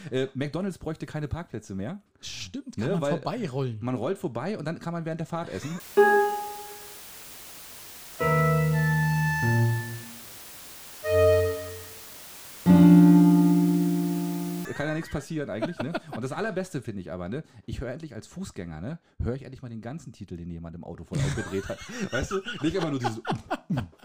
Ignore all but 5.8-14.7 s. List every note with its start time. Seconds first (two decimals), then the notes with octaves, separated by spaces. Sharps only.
5.97 G#4
8.21 D#2 A#4 B4 E5
8.74 A5
9.42 A#2
11.04 F#2 A4 D#5
12.66 F3 C#4 D4